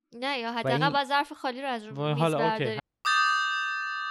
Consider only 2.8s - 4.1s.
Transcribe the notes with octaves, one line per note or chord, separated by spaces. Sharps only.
D6 D#6 G6 A6